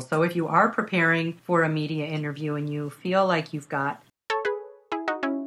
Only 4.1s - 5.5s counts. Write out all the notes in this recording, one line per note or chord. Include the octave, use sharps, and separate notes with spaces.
A4 C#5
G#4 B4
E4 G#4
D#4 F#4
C#4 E4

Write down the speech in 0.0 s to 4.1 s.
So, if you are preparing for a media interview and you feel like you've got